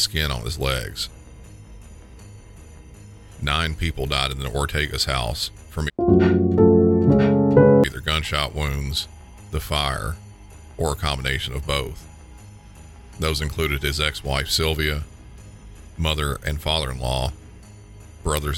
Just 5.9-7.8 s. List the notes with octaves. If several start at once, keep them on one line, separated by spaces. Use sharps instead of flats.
F4
F#2 F3 A3 F#4
F#2 F3 A3 A4
C#3 G#3 C#4
C#3 G#3 C#4 B4